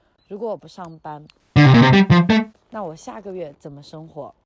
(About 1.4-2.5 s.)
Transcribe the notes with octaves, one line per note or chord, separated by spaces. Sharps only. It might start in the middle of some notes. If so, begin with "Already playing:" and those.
D3
C3
A#2
C3
G3
F3
A3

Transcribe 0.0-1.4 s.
如果我不上班，